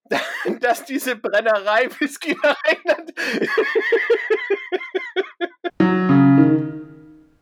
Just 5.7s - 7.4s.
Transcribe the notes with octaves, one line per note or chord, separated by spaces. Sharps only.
F#3
C#3
D#3